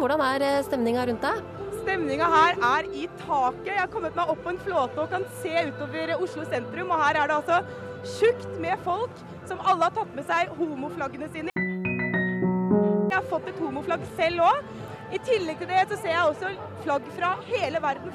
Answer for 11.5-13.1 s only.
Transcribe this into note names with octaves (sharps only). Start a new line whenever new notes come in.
F#3 B6
B2 D#7
B6
F#3 A#6
F#3
G#3